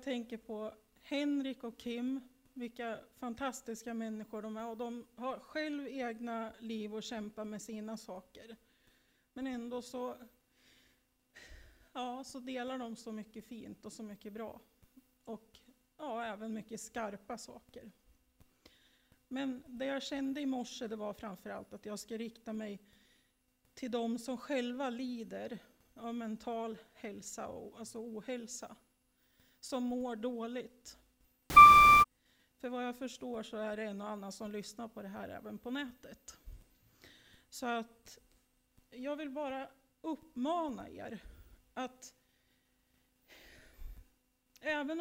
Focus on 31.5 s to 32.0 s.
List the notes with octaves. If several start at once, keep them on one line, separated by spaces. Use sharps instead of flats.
D6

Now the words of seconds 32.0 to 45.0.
För vad jag förstår så är det en och annan som lyssnar på det här även på nätet. Så att jag vill bara uppmana er att även